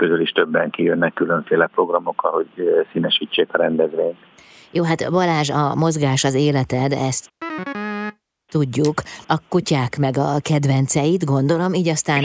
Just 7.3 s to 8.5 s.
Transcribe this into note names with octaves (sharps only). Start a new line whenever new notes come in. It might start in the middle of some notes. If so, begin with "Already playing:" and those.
E4
D#4
F#3
C#4
G#3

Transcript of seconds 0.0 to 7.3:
közül is többen kijönnek különféle programokkal, hogy színesítsék a rendezvényt. Jó, hát Balázs, a mozgás az életed, ezt